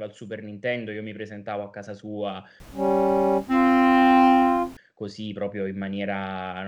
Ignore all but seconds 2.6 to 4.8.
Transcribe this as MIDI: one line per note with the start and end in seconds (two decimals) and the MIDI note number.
2.74 3.37 55
2.74 3.37 61
3.50 4.71 60
3.50 4.62 65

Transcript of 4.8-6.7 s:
così proprio in maniera...